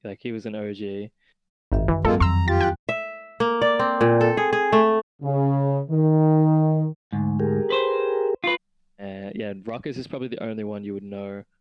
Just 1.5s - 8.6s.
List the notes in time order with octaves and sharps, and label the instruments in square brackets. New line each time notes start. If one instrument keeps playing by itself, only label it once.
[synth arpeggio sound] G#1 [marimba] F#2 D#3 E5
[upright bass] D3 [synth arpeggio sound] E3
[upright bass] G#2 D#3 [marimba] F#3 C4 [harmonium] G#3 A#3 F4 [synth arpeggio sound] A4
[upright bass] F2 [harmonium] A#5 [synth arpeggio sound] C6 E6
[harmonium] F4 G4 [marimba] G5 [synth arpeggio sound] A6
[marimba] E2 [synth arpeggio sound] G5 F#6
[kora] E5
A#3
D5
C4
A#2
A4
G#4
G#4
A3
[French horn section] C#3
D#3
[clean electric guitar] D2 G#2
[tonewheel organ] G4 G#4 A#4
[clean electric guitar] B4 C5
F4 B4